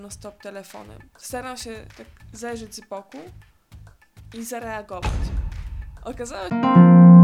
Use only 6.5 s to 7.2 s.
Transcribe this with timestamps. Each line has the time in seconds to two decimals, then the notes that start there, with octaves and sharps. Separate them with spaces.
6.51 A#3
6.63 C4
6.75 F3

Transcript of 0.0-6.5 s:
na stop telefony. Staram się tak zajrzeć z boku i zareagować. Okazało